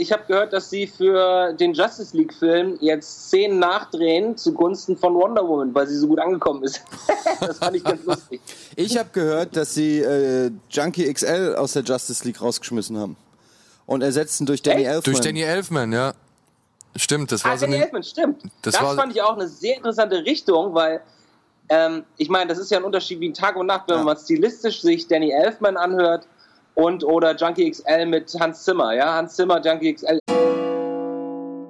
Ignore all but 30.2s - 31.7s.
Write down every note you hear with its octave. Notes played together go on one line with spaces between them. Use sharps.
F3 C#4 E4 B4 D5 F5